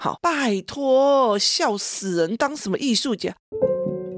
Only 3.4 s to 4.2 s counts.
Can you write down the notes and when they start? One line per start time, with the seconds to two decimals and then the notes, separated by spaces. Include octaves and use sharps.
3.52 A4
3.62 F#3 C5
3.86 F#3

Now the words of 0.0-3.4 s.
好，拜托，笑死人！当什么艺术家？